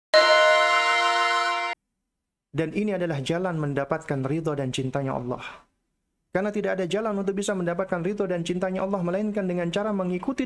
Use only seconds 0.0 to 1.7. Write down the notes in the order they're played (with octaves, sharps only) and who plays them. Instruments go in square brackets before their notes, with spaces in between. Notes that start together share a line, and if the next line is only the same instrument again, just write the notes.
[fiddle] F4 A#4 [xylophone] D#5 [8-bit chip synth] C6 E6 F#6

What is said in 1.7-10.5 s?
Dan ini adalah jalan mendapatkan ridho dan cintanya Allah. Karena tidak ada jalan untuk bisa mendapatkan ridho dan cintanya Allah melainkan dengan cara mengikuti